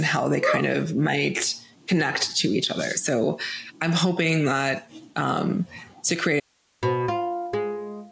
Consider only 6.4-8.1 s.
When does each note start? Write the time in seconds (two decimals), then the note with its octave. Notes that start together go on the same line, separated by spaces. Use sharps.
6.83 B2
7.08 F4
7.53 G#3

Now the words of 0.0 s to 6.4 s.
how they kind of might connect to each other. So I'm hoping that um, to create